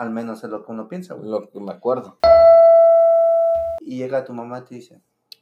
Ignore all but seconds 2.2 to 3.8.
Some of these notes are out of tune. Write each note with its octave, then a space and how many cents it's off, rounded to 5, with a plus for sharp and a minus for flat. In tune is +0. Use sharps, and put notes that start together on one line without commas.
E5 +15